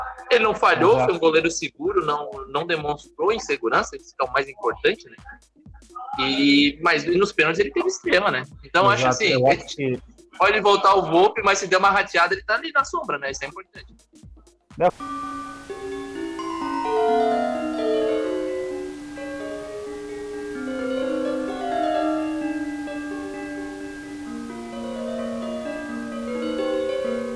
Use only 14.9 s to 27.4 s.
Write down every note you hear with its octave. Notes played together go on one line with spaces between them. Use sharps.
C#4 D6
C#4
C#4
G4
G4
E4
E4 C6
B5
C#4 A#5
B5
A4 F#5
F5
B3 F#5
E5
B3 D#5
D#4
E5
A4 D#5
C#5
D#4
C5
F#4 C5
F#4
D4
D4
D4 C#5
G#4 D#5
G#4
D4
G#4
D4
C4
C5
C4 B4
C5
C#5
D#4 C5
C4 D5
G4 F#5
F5
D#4 E5
D#5
D#4 D5
D#4
D4
D4
D4 D5
G4
D4
G4
D4
D4
A#3
F4
A#3 C#5
C5
A#3 D#5
E5
A#3 C#5
F4 D#5
D4 D5
A#3
A#3 C#5
B4
D#4
C5
G4 C5
C5
G4
C#5
A#3 B4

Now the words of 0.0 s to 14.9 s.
Ele não falhou, Exato. foi um goleiro seguro, não, não demonstrou insegurança, isso é o mais importante, né? E, mas nos pênaltis ele teve estrela, né? Então Exato, acho assim, acho que... pode voltar o Volpe, mas se der uma rateada, ele tá ali na sombra, né? Isso é importante. Eu